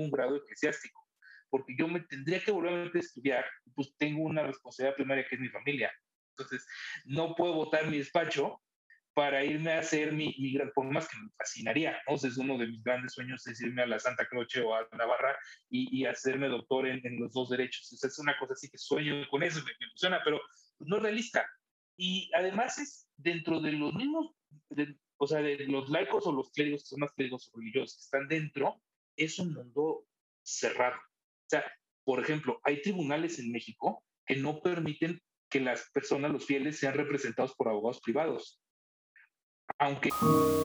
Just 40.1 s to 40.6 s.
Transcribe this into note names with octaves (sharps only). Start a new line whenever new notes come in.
D#6
F#2 D#3 C#6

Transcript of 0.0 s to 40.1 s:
un grado eclesiástico, porque yo me tendría que volver a estudiar, pues tengo una responsabilidad primaria que es mi familia. Entonces, no puedo votar mi despacho para irme a hacer mi, mi por más que me fascinaría, ¿no? es uno de mis grandes sueños es irme a la Santa Croce o a Navarra y, y hacerme doctor en, en, los dos derechos. es una cosa así que sueño con eso, me, me emociona, pero no es realista. Y además es dentro de los mismos, o sea, los laicos o los clérigos, que son más clérigos o religiosos que están dentro, es un mundo cerrado. O sea, por ejemplo, hay tribunales en México que no permiten que las personas, los fieles, sean representados por abogados privados aunque